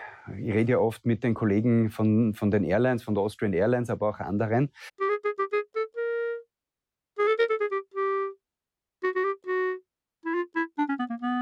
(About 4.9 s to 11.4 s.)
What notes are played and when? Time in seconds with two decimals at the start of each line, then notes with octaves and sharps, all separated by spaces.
5.00 G4
5.09 G#4
5.25 G#4
5.38 G4
5.52 G#4
5.75 A4
5.96 A#4
7.18 G#4
7.27 A4
7.39 A#4
7.50 A4
7.60 G#4
7.71 G4
7.94 G4
9.03 F#4
9.15 F#4
9.24 G4
9.46 F#4
10.25 E4
10.34 F4
10.56 E4
10.78 D4
10.89 C#4
10.99 B3
11.10 A#3
11.21 B3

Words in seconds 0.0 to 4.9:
ich rede ja oft mit den Kollegen von, von den Airlines, von der Austrian Airlines, aber auch anderen.